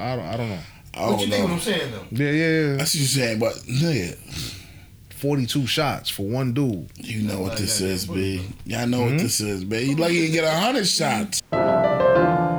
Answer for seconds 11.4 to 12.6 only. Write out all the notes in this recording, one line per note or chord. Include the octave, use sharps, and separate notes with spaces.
C2 C3 F3 E5
E5
D5
C5
E2 D3 F3 F4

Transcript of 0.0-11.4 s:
I don't. I don't know. I what don't you think what. I'm saying though? Yeah, yeah, yeah. That's what you're saying, but nigga, 42 shots for one dude. you know what this Yeah, is, yeah. B. Y'all know what this is, B. You lucky you get a hundred shots.